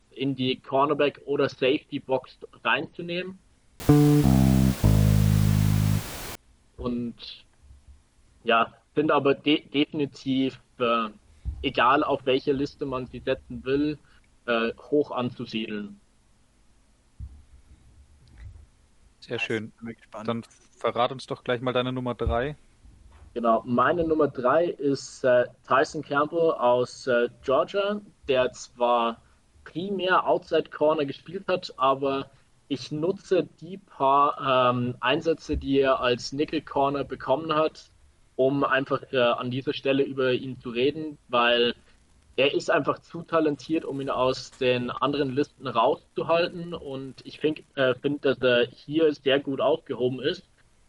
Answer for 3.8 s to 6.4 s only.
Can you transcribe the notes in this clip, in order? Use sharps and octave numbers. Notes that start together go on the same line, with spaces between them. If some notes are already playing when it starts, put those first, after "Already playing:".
D3
C2
G#1